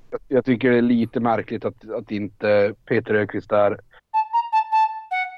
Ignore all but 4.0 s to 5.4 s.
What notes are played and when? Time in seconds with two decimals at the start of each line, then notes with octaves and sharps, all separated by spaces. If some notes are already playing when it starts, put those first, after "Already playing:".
4.13 A5
4.33 A#5
4.52 A5
4.72 A5
5.11 F#5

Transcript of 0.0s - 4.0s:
jag tycker det är lite märkligt att, att inte Peter Öqvist är